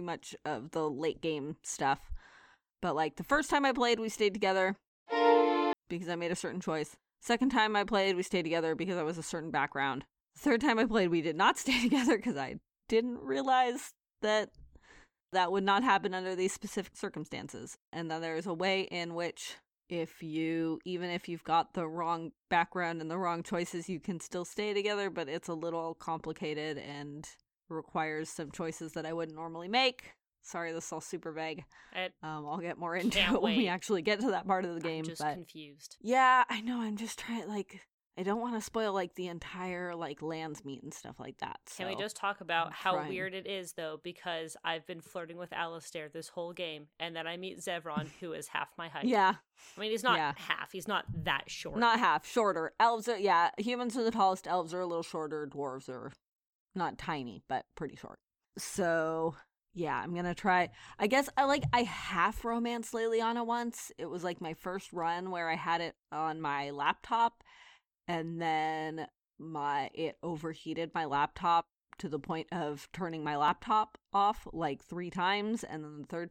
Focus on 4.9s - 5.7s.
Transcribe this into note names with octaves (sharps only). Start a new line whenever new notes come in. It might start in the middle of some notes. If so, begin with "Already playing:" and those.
D4 F4 A4 A#4